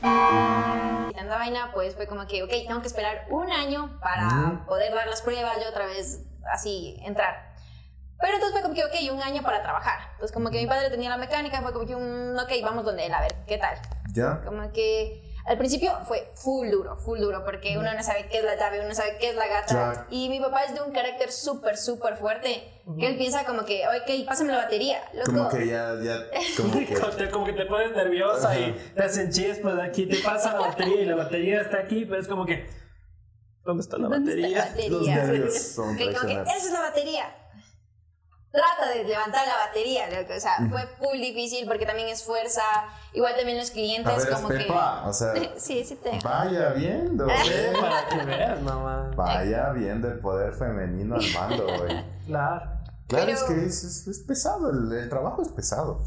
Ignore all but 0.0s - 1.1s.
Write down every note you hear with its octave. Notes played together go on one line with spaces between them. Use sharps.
A#3 G5 B5 C#6
A2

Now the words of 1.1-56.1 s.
y tanta vaina, pues fue como que, ok, tengo que esperar un año para poder dar las pruebas y otra vez así entrar. Pero entonces fue como que, ok, un año para trabajar. Entonces como que mi padre tenía la mecánica, fue como que un, ok, vamos donde él, a ver, ¿qué tal? ¿Ya? Como que al principio fue full duro, full duro, porque uno no sabe qué es la llave, uno no sabe qué es la gata. Claro. Y mi papá es de un carácter súper, súper fuerte, que él piensa como que, ok, pásame la batería. Loco, Como que ya, ya, como que... Como que te pones nerviosa Ajá. y te hacen chispas aquí, te pasa la batería y la batería está aquí, pero es como que. ¿Dónde está la ¿Dónde está batería? la batería? Los nervios son Ok, como que, esa es la batería. Trata de levantar la batería, loco. O sea, fue full difícil porque también es fuerza. Igual también los A clientes, ver, como Pepa, o sea, que. Sí, sí, te. vaya viendo, Eh. Para que veas, mamá. Vaya viendo el poder femenino al mando, güey. Claro. Claro, Pero- es que es, es- es pesado, el, el trabajo es pesado.